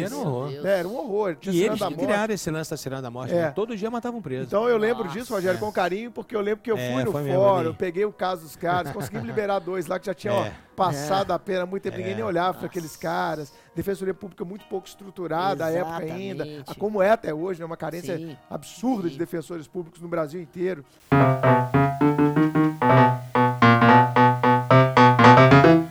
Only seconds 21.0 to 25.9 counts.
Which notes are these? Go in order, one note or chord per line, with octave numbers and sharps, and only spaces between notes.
C#3
C3
C3
B2
C#3
D3
D3
D#3
D#3
B2
C3
B2
B2
A#2
A#2
B2
B2
B2
C3
B2
A#2
B2
C3
C#3
E3